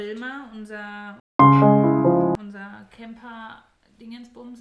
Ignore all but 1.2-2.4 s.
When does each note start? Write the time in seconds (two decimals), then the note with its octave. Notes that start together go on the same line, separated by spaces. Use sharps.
1.39 C#3 C6
1.62 G#3
1.83 E4
2.05 F3